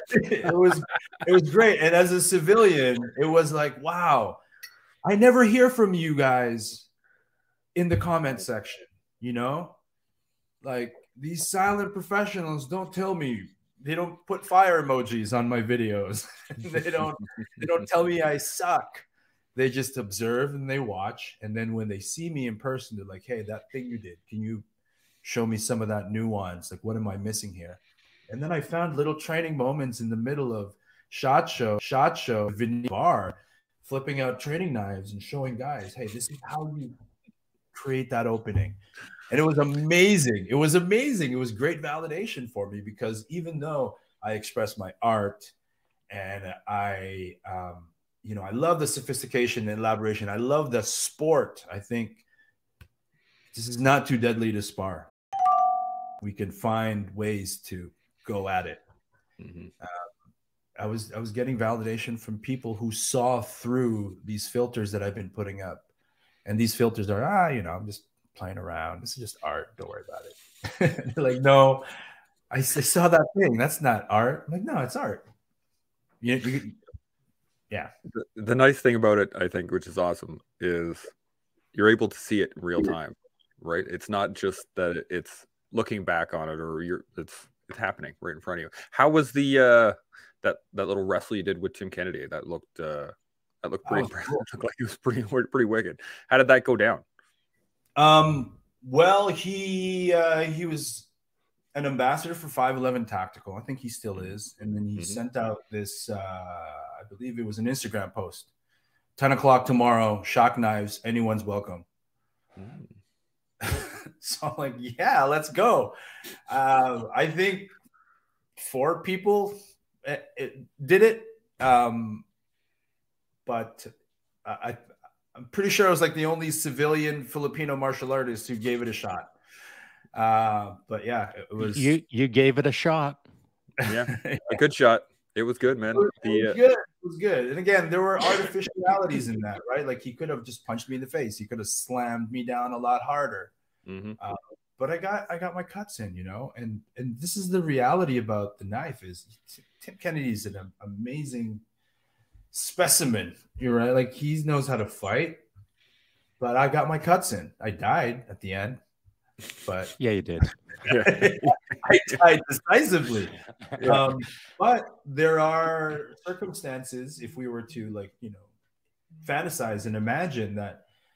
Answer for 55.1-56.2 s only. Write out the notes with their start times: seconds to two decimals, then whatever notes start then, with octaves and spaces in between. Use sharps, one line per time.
55.33 G5
55.39 F#5
55.46 D6
55.52 F5
55.58 F#5